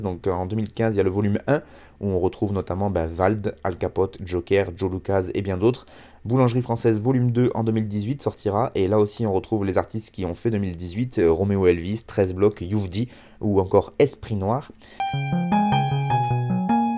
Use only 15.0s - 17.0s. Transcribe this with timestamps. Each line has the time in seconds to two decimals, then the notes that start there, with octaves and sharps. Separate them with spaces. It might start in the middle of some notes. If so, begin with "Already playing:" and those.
Already playing: G5
15.13 C#3
15.32 F3
15.52 G#3 G#5
15.72 C#3 G5
15.91 C#3
16.10 B2 G#5
16.30 B2
16.50 F#3
16.69 A#3 G#5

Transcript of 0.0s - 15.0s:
Donc en 2015, il y a le volume 1 où on retrouve notamment ben, Vald, Al Capote, Joker, Joe Lucas et bien d'autres. Boulangerie française volume 2 en 2018 sortira et là aussi on retrouve les artistes qui ont fait 2018, euh, Romeo Elvis, 13 blocs, Youvdi ou encore Esprit Noir.